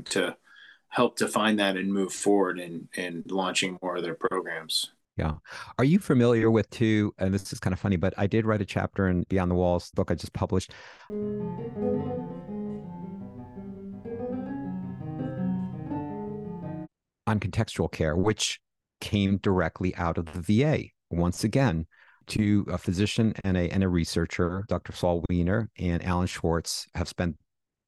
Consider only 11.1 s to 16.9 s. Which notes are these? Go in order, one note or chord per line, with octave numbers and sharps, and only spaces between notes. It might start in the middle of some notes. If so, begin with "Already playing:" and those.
Already playing: G#3
C3
F3
D3 A#3
G#3
B3
D3
C4
B3
F3
D3 C4
G#3
D3
F3
G3
B2
B2
G3
G3
B2
A#3
B2
B3
G3 C4
C3 C#4
F#3
C3
D#3
C3 C4
F#3
C3
D#3
C#4
D3 D4
G#3
D3
F3
D3 D#4